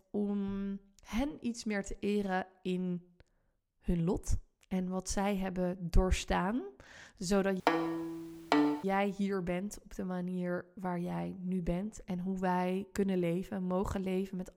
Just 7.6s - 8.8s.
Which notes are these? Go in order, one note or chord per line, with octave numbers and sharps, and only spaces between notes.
E3
D3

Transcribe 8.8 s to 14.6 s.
jij hier bent op de manier waar jij nu bent en hoe wij kunnen leven, mogen leven met